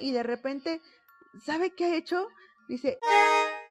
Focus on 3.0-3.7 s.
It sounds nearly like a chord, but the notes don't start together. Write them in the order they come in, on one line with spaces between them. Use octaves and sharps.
A#4 D#4 G#4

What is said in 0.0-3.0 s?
y de repente, ¿sabe qué ha hecho? Dice,